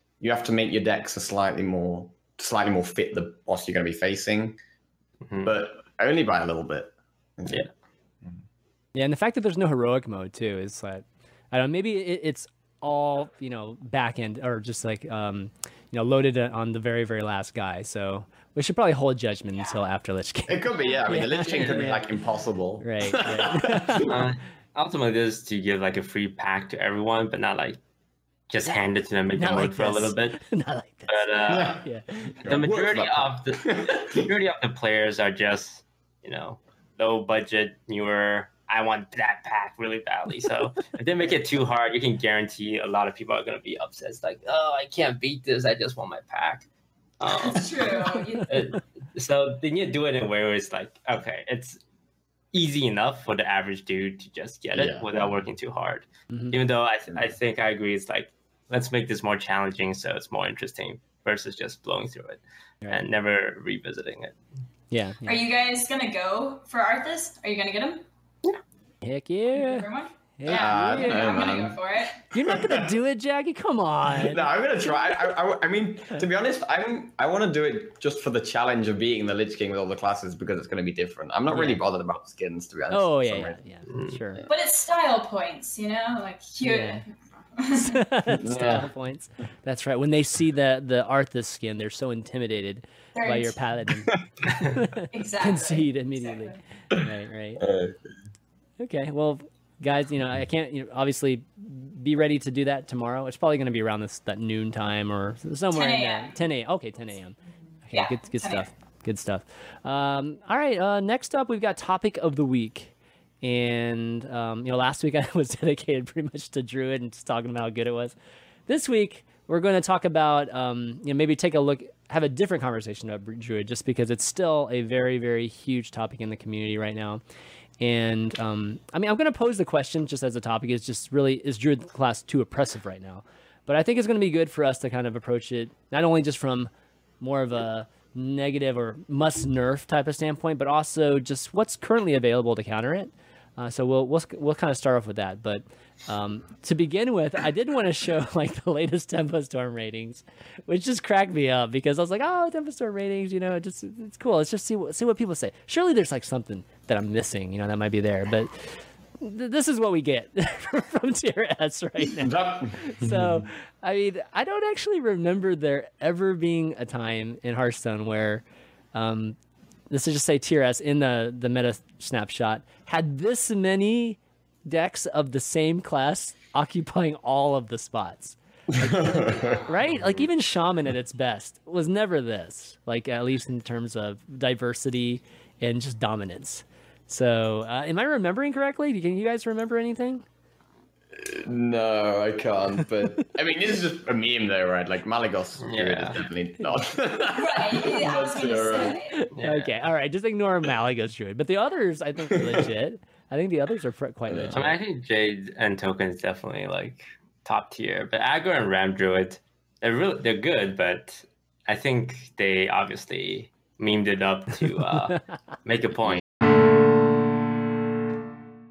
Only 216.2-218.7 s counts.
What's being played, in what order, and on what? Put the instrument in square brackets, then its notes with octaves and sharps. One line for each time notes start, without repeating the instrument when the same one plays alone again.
[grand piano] A#2 D3 A3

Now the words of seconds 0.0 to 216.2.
You have to make your decks a slightly more slightly more fit the boss you're going to be facing, Mhm. but only by a little bit. Yeah. Yeah, and the fact that there's no heroic mode too is like, I don't know, maybe it, it's all you know back end or just like um, you know loaded on the very very last guy. So we should probably hold judgment until after Lich King. It could be, yeah. I mean, the Lich King could be Yeah. like impossible. right. right. uh, ultimately, this is to give like a free pack to everyone, but not like just hand it to them, make Not them like work for a little bit. Not like this. But uh, Yeah. the majority of the majority of the players are just you know low budget newer i want that pack really badly so if they make it too hard you can guarantee a lot of people are going to be upset it's like oh i can't beat this i just want my pack um, It's true. So then you do it in a way where it's like okay it's easy enough for the average dude to just get it Yeah. without working too hard Mhm. even though I, th- I think i agree it's like let's make this more challenging so it's more interesting versus just blowing through it Right. and never revisiting it Yeah. Are you guys gonna go for Arthas? Are you gonna get him? Heck yeah. Everyone? Heck Yeah, I don't know, I'm gonna go for it. You're not gonna do it, Jackie. Come on. No, I'm gonna try. I, I, I mean, to be honest, I'm I want to do it just for the challenge of being the Lich King with all the classes because it's going to be different. I'm not really bothered about skins, to be honest. Oh for yeah, yeah, reason. yeah. Sure. But it's style points, you know? Like you Yeah. Style points. That's right. When they see the the Arthas skin, they're so intimidated They're by your int- paladin. Exactly. Concede immediately. Exactly. Right. Right. Uh, okay. Well, guys, you know, I can't. You know, obviously, be ready to do that tomorrow. It's probably going to be around this that noon time or somewhere 10 in there. 10 a.m. Okay, 10 a.m. Okay, Yeah, good, good stuff. Good stuff. Um, all right. Uh, next up, we've got topic of the week. And um, you know, last week I was dedicated pretty much to Druid and just talking about how good it was. This week we're going to talk about um, you know maybe take a look, have a different conversation about Druid, just because it's still a very very huge topic in the community right now. And um, I mean, I'm going to pose the question just as a topic: is just really is Druid class too oppressive right now? But I think it's going to be good for us to kind of approach it not only just from more of a negative or must nerf type of standpoint, but also just what's currently available to counter it. Uh, so we'll we'll we'll kind of start off with that. But um, to begin with, I did want to show like the latest Tempo Storm ratings, which just cracked me up because I was like, oh, Tempo Storm ratings, you know, it just it's cool. Let's just see what see what people say. Surely there's like something that I'm missing, you know, that might be there, but. th- This is what we get from Tier S right now so I mean, I don't actually remember there ever being a time in Hearthstone where, um, let's just say tier S in the the meta snapshot had this many decks of the same class occupying all of the spots. Like, right? Like even Shaman at its best was never this. Like at least in terms of diversity and just dominance. So, uh, am I remembering correctly? Can you guys remember anything? No, I can't. But I mean, this is just a meme, though, right? Like Malygos Druid Yeah. is definitely not. Right. Yeah, I was That's gonna your, say. Yeah. Okay, all right. Just ignore Malygos Druid, but the others I think are legit. I think the others are quite legit. I mean, I think Jade and Token is definitely like top tier, but Aggro and Ram Druid, they're really they're good, but I think they obviously memed it up to uh, make a point.